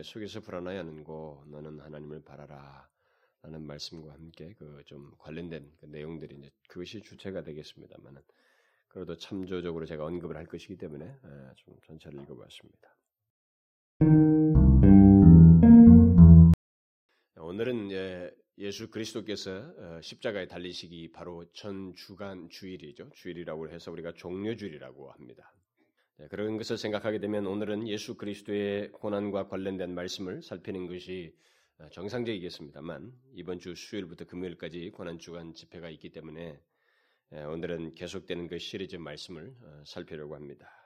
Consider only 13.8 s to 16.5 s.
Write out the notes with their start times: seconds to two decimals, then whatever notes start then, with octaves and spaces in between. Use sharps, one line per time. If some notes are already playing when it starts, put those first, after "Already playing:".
14.01 D#3
14.55 C2
14.83 G2
15.22 E2
15.63 A#3
15.87 F2
16.18 E2